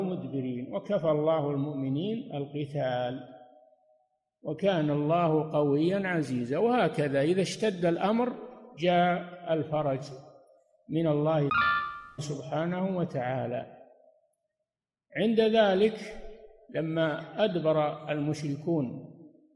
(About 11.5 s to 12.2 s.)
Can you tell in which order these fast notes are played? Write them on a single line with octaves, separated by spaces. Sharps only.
D#6 F6 D6 A6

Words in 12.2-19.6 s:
سبحانه وتعالى. عند ذلك لما أدبر المشركون